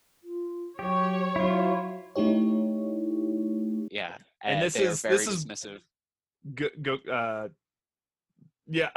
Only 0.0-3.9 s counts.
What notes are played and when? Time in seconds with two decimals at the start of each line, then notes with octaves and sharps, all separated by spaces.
0.24 F4
0.79 F#3 G4 C#5
1.36 F#3 E4 F4
2.16 A3 D#4 E4 G4 C#5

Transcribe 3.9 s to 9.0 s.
Yeah. And Uh, this is- very this is- dismissive. Go. go uh, yeah.